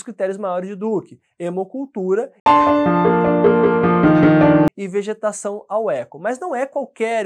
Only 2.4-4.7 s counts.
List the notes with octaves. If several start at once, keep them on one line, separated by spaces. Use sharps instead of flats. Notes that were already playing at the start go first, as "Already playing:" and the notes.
D4 A5 C6
D4
F3
A#3
D4
A#3
A#3
F3
D#3
D#3
D4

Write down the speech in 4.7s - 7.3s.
e vegetação ao eco. Mas não é qualquer